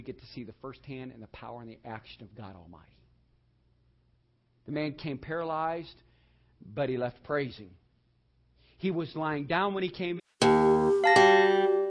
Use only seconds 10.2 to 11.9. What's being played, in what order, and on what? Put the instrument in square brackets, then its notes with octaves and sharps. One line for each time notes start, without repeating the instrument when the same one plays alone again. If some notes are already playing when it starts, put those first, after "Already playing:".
[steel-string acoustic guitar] D#2 [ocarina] G4
[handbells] F5 A5 A#6
[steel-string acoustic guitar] G3 [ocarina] F#4 [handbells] G4